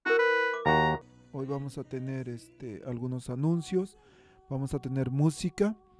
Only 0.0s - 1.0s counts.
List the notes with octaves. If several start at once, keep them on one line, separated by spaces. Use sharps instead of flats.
E4 F#4 A#4
B4
D6
D#2 F#4 A#5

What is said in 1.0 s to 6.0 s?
Hoy vamos a tener este, algunos anuncios, vamos a tener música